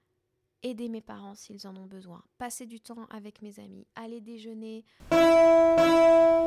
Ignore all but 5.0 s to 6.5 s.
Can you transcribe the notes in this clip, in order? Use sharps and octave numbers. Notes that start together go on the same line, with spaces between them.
E4
E4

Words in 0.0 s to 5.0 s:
aider mes parents s'ils en ont besoin, passer du temps avec mes amis, aller déjeuner